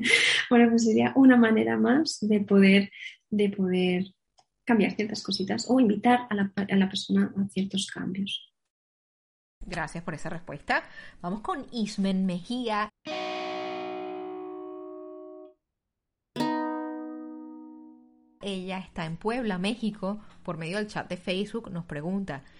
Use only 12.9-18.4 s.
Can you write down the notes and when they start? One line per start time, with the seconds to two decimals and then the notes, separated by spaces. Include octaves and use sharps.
13.07 D#4 F#4
16.36 B3 D#4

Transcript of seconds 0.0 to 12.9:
bueno, pues sería una manera más de poder, de poder cambiar ciertas cositas o invitar a la, a la persona a ciertos cambios. Gracias por esa respuesta. Vamos con Ismen Mejía.